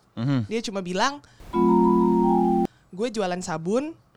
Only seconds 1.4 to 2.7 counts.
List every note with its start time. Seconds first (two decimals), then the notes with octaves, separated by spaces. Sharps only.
1.53 F#3 A3 C4 F4 B5
1.68 A#5
1.84 B5
1.99 A#5
2.14 A#5
2.23 G5
2.29 G#5
2.45 G5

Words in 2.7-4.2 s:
gue jualan sabun,